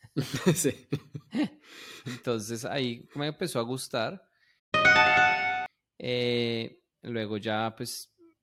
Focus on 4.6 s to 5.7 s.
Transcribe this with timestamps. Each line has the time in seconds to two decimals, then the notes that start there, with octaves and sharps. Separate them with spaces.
4.74 D#5
4.85 F#5
4.95 A5
5.06 F5
5.17 F#5